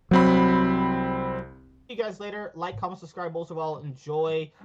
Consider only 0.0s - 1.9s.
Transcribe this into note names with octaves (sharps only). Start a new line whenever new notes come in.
C2 F#3 C4 B5